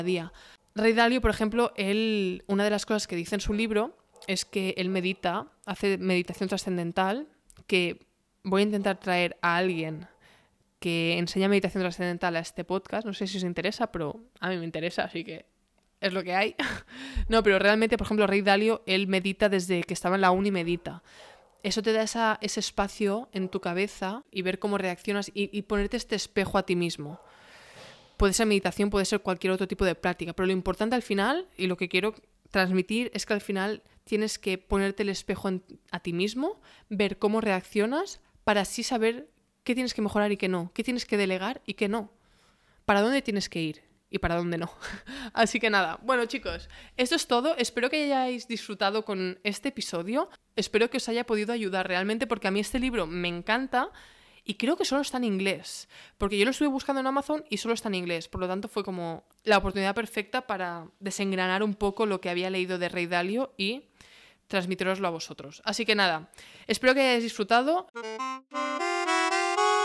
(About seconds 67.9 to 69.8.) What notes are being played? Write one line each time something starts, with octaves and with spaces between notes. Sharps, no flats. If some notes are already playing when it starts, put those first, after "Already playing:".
A#3
A3
C4
C4 D4
F4 G4
E4 F#4
F4 G4
F#4 G#4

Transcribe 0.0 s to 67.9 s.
a día. Rey Dalio, por ejemplo, él, una de las cosas que dice en su libro es que él medita, hace meditación trascendental, que voy a intentar traer a alguien que enseña meditación trascendental a este podcast. No sé si os interesa, pero a mí me interesa, así que es lo que hay. no, pero realmente, por ejemplo, Rey Dalio, él medita desde que estaba en la uni, medita. Eso te da esa, ese espacio en tu cabeza y ver cómo reaccionas y, ponerte este espejo a ti mismo. Puede ser meditación, puede ser cualquier otro tipo de práctica, pero lo importante al final, y lo que quiero transmitir, es que al final tienes que ponerte el espejo a ti mismo, ver cómo reaccionas, para así saber qué tienes que mejorar y qué no, qué tienes que delegar y qué no, para dónde tienes que ir. y para dónde no. Así que nada, bueno chicos, esto es todo. Espero que hayáis disfrutado con este episodio. Espero que os haya podido ayudar realmente porque a mí este libro me encanta y creo que solo está en inglés, porque yo lo estuve buscando en Amazon y solo está en inglés, por lo tanto fue como la oportunidad perfecta para desengranar un poco lo que había leído de Rey Dalio y transmitiroslo a vosotros. Así que nada, espero que hayáis disfrutado.